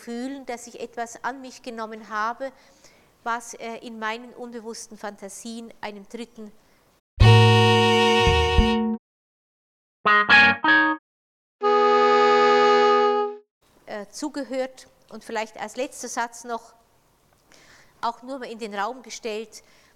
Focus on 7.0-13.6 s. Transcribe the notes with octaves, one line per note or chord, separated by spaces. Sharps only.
A2 F#4 A#4
D#2
A3
G#3
G2 A#3 C#4 F#4 C#5 G#5
D#4 C#5
B3 G#4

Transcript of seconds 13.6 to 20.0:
zugehört. Und vielleicht als letzter Satz noch, auch nur mal in den Raum gestellt,